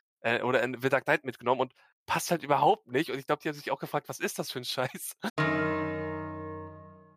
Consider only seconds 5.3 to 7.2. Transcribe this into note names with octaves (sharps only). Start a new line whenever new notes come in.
F#2 D#3